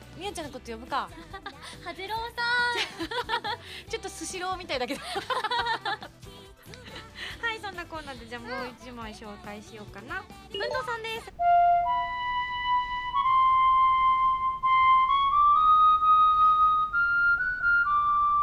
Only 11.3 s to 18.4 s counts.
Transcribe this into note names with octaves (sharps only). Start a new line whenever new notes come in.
F5
B5
C#6
C6
C6
C#6
D6
D#6
D#6
F6
F#6
F6
D6